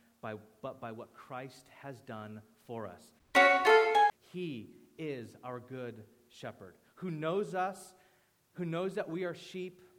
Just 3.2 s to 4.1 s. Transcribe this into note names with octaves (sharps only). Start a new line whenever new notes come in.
C#4 F#4 C#5
F4 A4 F5
G#5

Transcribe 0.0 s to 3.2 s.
by, but by what Christ has done for us.